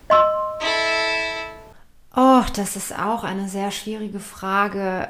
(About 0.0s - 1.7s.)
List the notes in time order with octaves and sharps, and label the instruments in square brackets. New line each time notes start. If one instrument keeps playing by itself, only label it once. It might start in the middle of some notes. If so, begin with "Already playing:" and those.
[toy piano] D#5 C6 E6
[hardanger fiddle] E4 A4